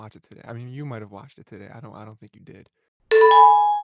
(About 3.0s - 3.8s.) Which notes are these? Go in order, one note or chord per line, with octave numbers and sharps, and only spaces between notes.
A4
B5
G#5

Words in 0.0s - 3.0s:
watch it today. I mean, you might have watched it today. I don't. I don't think you did.